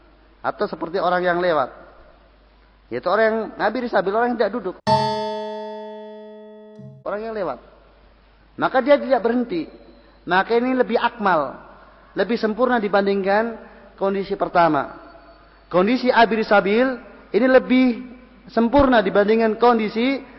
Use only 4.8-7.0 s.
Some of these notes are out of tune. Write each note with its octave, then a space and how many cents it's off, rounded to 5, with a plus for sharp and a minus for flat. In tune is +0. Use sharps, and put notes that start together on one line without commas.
G#3 +40 A5 +20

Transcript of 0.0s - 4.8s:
Atau seperti orang yang lewat. Yaitu orang yang sabil, orang yang tidak duduk,